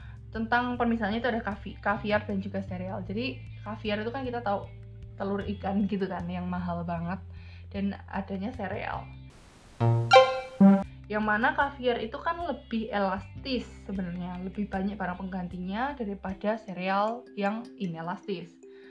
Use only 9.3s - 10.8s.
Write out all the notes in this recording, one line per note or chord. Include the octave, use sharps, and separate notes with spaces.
A#2
C5 G5 F6
G3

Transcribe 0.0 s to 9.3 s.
tentang permisalannya itu ada kavi, kaviar dan juga sereal. Jadi kaviar itu kan kita tahu telur ikan gitu kan yang mahal banget. Dan adanya sereal.